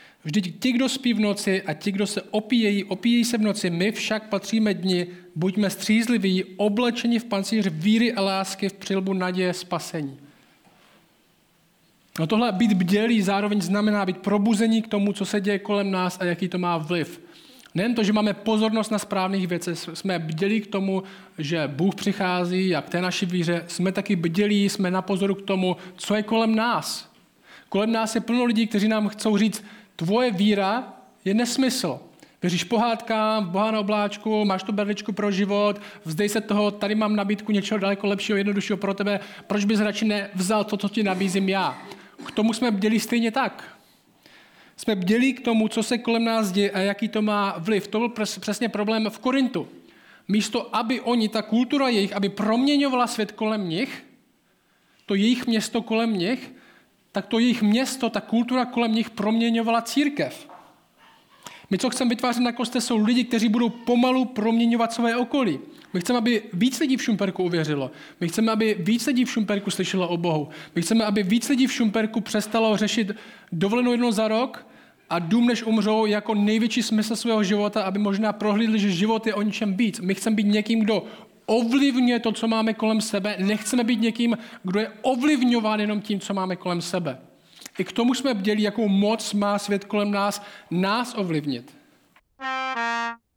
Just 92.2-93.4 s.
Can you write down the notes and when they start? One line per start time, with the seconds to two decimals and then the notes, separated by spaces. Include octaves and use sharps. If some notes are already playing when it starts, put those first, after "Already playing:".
92.41 C4
92.75 A#3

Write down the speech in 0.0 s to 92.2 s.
Vždyť ti, kdo spí v noci a ti, kdo se opíjejí, opíjejí se v noci, my však patříme dni, buďme střízliví, oblečeni v pancíř víry a lásky v přilbu naděje spasení. No tohle být bdělý zároveň znamená být probuzení k tomu, co se děje kolem nás a jaký to má vliv. Nejen to, že máme pozornost na správných věcech, jsme bdělí k tomu, že Bůh přichází a k té naší víře, jsme taky bdělí, jsme na pozoru k tomu, co je kolem nás. Kolem nás je plno lidí, kteří nám chcou říct, tvoje víra je nesmysl. Věříš pohádkám, Boha na obláčku, máš tu berličku pro život, vzdej se toho, tady mám nabídku něčeho daleko lepšího, jednoduššího pro tebe, proč bys radši nevzal to, co ti nabízím já? K tomu jsme bděli stejně tak. Jsme bdělí k tomu, co se kolem nás děje a jaký to má vliv. To byl přesně problém v Korintu. Místo, aby oni, ta kultura jejich, aby proměňovala svět kolem nich, to jejich město kolem nich, tak to jejich město, ta kultura kolem nich proměňovala církev. My, co chceme vytvářet na kostce, jsou lidi, kteří budou pomalu proměňovat své okolí. My chceme, aby víc lidí v Šumperku uvěřilo. My chceme, aby víc lidí v Šumperku slyšelo o Bohu. My chceme, aby víc lidí v Šumperku přestalo řešit dovolenou jednou za rok a dům, než umřou, jako největší smysl svého života, aby možná prohlídli, že život je o ničem víc. My chceme být někým, kdo ovlivňuje to, co máme kolem sebe. Nechceme být někým, kdo je ovlivňován jenom tím, co máme kolem sebe. I k tomu jsme bděli, jakou moc má svět kolem nás, nás ovlivnit.